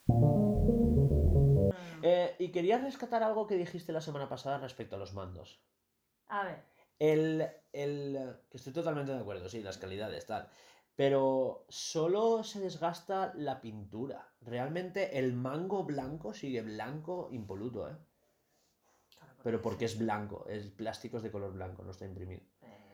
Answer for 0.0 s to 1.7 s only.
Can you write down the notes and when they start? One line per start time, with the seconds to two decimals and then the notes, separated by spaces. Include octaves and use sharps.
0.09 A#2
0.22 D3
0.36 G#3
0.55 F1
0.68 A#3
0.83 D2
0.96 C#3
1.10 D2
1.23 D#1
1.35 C#3
1.56 G2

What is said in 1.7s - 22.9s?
no. Eh, y quería rescatar algo que dijiste la semana pasada respecto a los mandos. A ver. El, el- que estoy totalmente de acuerdo, sí, las calidades, tal. Pero solo se desgasta la pintura. Realmente el mango blanco sigue blanco impoluto, ¿eh? Pero porque es blanco, el plástico es de color blanco, no está imprimido.